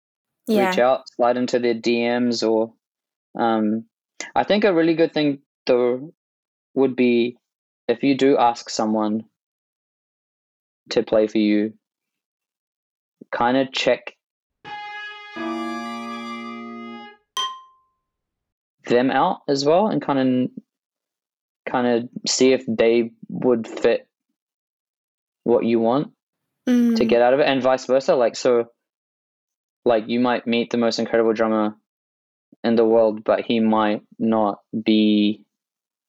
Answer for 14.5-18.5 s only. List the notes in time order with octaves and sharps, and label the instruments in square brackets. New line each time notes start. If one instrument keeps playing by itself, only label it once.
[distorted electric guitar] G#4 G#5
[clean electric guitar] A#2 [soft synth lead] E4 [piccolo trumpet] D6
[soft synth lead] B6
[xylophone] C6